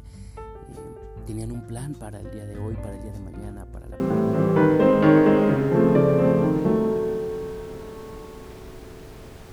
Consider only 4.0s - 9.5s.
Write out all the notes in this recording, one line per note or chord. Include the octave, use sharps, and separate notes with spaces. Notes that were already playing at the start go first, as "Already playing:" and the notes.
Already playing: A2 E3 G3 C4
A2
E3 G3 C4
D#3 B4
G#3 C4 C5
D#3 C#5
G#3 C4
C#3
F3 A3 C4
C#3 D5
F3 A3 C4
D#3
F#3 A3